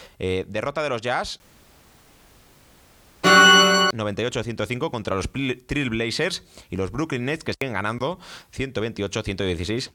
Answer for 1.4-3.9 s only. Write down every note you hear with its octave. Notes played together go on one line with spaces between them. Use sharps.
F#3 G3 F#4 F#6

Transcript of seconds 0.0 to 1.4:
eh, derrota de los Jazz